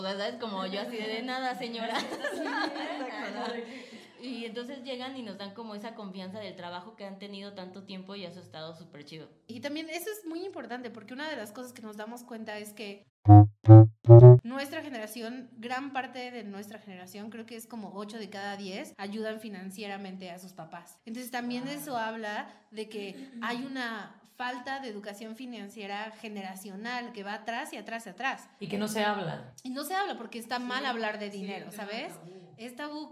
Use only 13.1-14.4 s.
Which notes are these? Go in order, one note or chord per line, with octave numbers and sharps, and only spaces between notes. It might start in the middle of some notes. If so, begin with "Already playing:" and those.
G#2
A2
A#2
B2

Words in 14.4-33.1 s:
nuestra generación, gran parte de nuestra generación, creo que es como 8 de cada 10, ayudan financieramente a sus papás. Entonces también eso habla de que hay una falta de educación financiera generacional que va atrás y atrás y atrás. Y que no se habla. Y no se habla porque está mal hablar de dinero, ¿sabes? Es tabú,